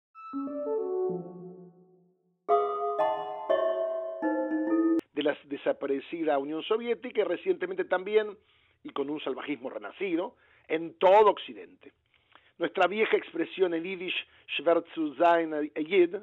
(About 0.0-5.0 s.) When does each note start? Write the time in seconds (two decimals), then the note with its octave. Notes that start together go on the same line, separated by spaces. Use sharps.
0.14 E6
0.33 C#4
0.47 D5
0.66 A4
0.78 F#4
1.09 F3
2.49 G#4 B4 F5 C6 D6 D#6
2.99 D#5 F#5 A5 C6
3.49 F#4 G4 C#5 D#5 E5 C6
4.22 D#4 B4 C5
4.51 D#4
4.67 E4 A4